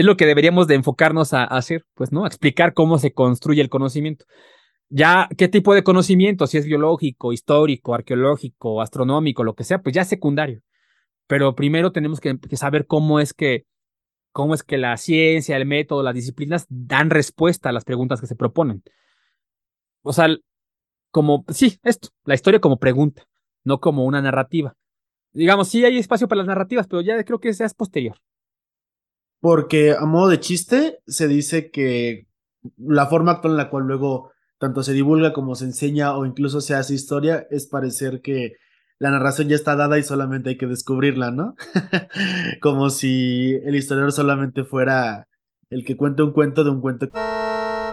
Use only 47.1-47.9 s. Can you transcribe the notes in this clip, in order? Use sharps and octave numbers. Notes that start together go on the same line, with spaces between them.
A3 A#4 E6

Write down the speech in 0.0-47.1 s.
lo que deberíamos de enfocarnos a, hacer, pues, ¿no? A explicar cómo se construye el conocimiento. Ya, ¿qué tipo de conocimiento? Si es biológico, histórico, arqueológico, astronómico, lo que sea, pues ya es secundario. Pero primero tenemos que, que saber cómo es que cómo es que la ciencia, el método, las disciplinas dan respuesta a las preguntas que se proponen. O sea, como, sí, esto, la historia como pregunta, no como una narrativa. Digamos, sí hay espacio para las narrativas, pero ya creo que sea posterior. Porque a modo de chiste, se dice que la forma actual en la cual luego tanto se divulga como se enseña o incluso se hace historia es parecer que la narración ya está dada y solamente hay que descubrirla, ¿no? Como si el historiador solamente fuera el que cuenta un cuento de un cuento